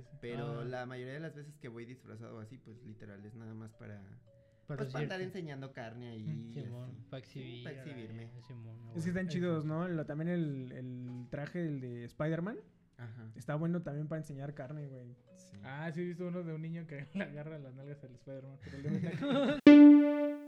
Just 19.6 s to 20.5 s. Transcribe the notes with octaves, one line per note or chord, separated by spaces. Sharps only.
D4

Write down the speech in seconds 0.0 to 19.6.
sí, sí. Pero Ah. la mayoría de las veces que voy disfrazado así, pues literal es nada más para. Pero pues para andar enseñando carne ahí. y Simón, para exhibir. para exhibirme. ay, Simón, Es que están Eso chidos. ¿no? Lo- también el, el traje el de Spider-Man Ajá. está bueno también para enseñar carne, güey. sí. Ah, sí he visto uno de un niño que le agarra las nalgas al Spider-Man. Pero le mete aquí. güey.